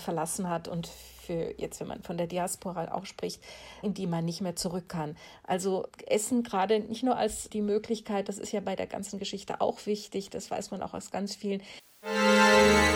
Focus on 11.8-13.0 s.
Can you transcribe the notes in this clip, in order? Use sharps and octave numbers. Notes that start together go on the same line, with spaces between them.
G#3 A4 C5 A5 F6 B6
D#2 G#3 B6 C#7